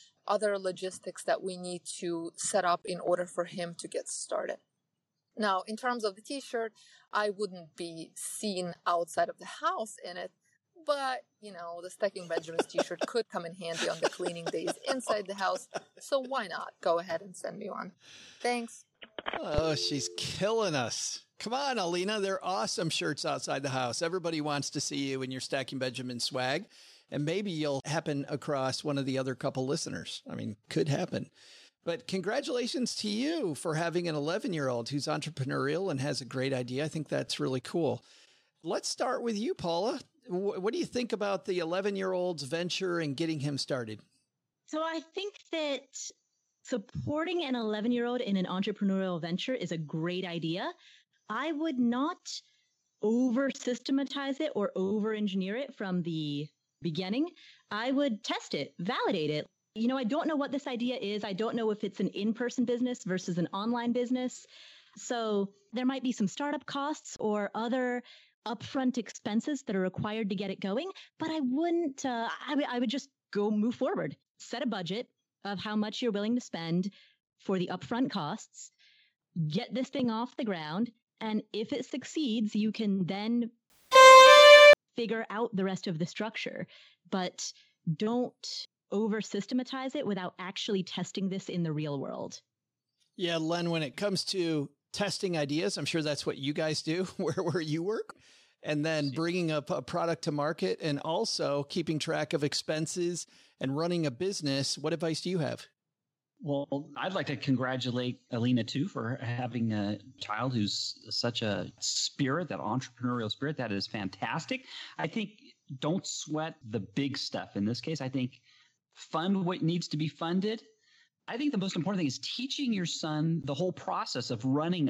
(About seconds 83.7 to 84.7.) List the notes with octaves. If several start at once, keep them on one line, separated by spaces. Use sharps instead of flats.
C5
D5